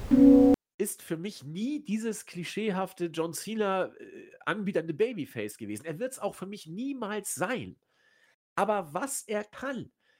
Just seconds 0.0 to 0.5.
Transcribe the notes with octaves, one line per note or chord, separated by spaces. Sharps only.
B3 C#4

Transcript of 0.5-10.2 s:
ist für mich nie dieses klischeehafte John Cena äh, anbietende Babyface gewesen. Er wird es auch für mich niemals sein. Aber was er kann,